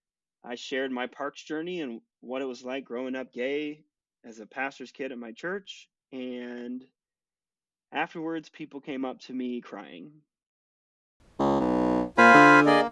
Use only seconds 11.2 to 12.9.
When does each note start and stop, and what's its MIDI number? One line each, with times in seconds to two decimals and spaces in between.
11.39 11.59 37
11.60 12.03 35
12.18 12.33 46
12.18 12.61 65
12.18 12.60 72
12.18 12.60 77
12.18 12.61 80
12.18 12.60 83
12.34 12.81 50
12.66 12.87 58
12.66 12.80 68
12.66 12.80 74
12.66 12.80 75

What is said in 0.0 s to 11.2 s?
I shared my parks journey and what it was like growing up gay as a pastor's kid at my church. And Afterwards, people came up to me crying.